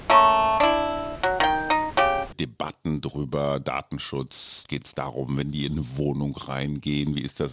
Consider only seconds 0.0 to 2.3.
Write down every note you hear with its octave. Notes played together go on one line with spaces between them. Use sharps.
A3 A#3 C#4
D4 E4
F#3
D#3 G5
D#4
C#3 G4